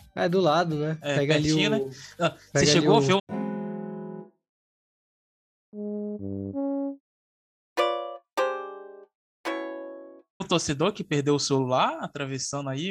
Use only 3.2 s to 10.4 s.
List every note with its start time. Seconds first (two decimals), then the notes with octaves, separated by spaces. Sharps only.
3.29 E3 F#3 G#3 B3 C4
5.75 G#3
6.19 G2
6.54 C#4
7.77 F4 B4 C#5 D5
8.37 G#3 D4 G4 C5
9.45 B2 C#4 E4 C#5